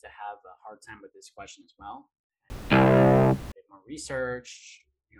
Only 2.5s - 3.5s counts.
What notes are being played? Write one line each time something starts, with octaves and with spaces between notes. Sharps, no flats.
C2